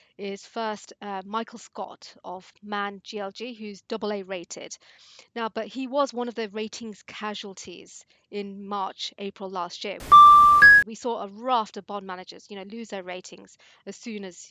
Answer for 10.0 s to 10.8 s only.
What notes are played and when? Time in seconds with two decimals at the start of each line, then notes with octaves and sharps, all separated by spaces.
10.12 D6
10.62 G#6